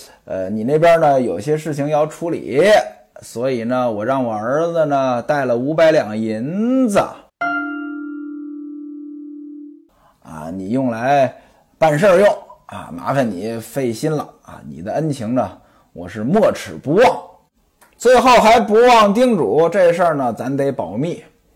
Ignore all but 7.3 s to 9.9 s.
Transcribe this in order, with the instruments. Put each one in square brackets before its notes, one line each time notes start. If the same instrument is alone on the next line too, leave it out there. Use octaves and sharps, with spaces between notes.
[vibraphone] D4 E4 [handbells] F5 [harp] F6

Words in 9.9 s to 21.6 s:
啊，你用来办事儿用啊，麻烦你费心了啊，你的恩情呢，我是没齿不忘。最后还不忘叮嘱，这事儿呢咱得保密。